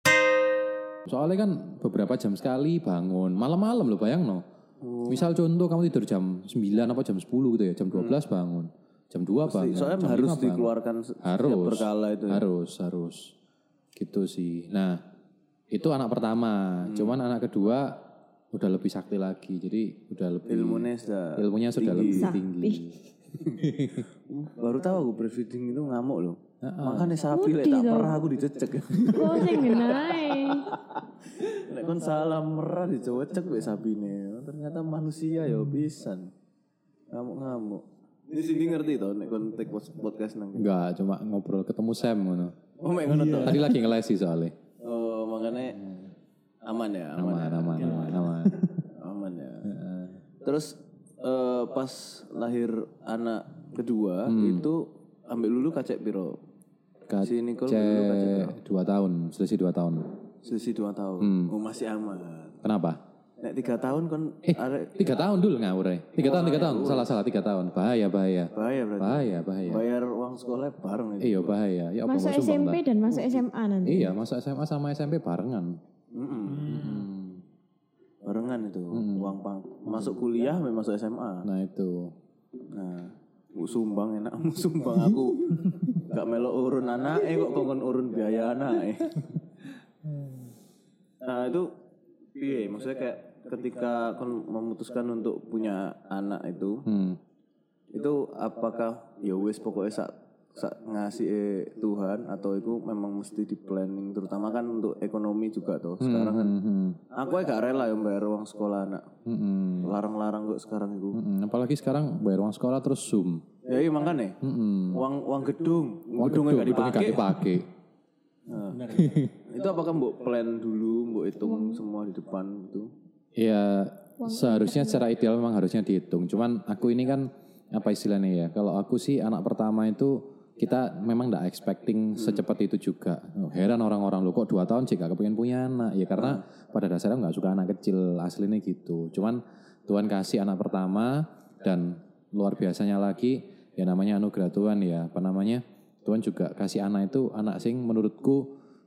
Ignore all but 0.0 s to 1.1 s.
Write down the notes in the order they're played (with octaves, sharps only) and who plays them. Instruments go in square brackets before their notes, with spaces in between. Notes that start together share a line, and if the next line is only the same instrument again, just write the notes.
[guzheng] D#4 C5 D#5